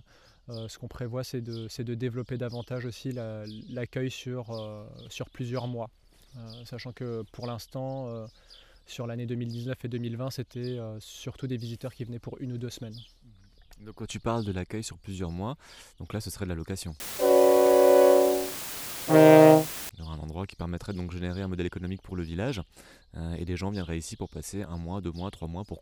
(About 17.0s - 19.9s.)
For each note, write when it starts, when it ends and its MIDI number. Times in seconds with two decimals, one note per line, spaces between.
17.21 18.51 61
17.21 18.51 66
17.21 18.51 71
17.21 18.51 73
17.21 18.51 74
19.09 19.57 48
19.09 19.57 51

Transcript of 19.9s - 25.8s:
Il y aura un endroit qui permettrait donc de générer un modèle économique pour le village. Euh, et les gens viendraient ici pour passer un mois, deux mois, trois mois pour